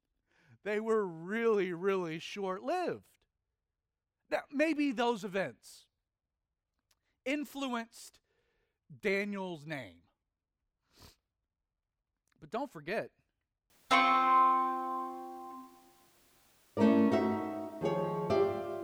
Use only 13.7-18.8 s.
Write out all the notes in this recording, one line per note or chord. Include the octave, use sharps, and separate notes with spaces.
C4 F4 C5 C#6
A3 C#4 E4 A#4 D5
D#4 F#4 E5
D#3 F3 G#4 C#5
F4 G4 D5 E5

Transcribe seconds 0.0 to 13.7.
they were really, really short lived. Now, maybe those events influenced Daniel's name. But don't forget,